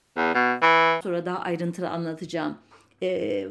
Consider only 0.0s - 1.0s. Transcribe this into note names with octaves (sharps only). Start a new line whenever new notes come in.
E2
B2
E3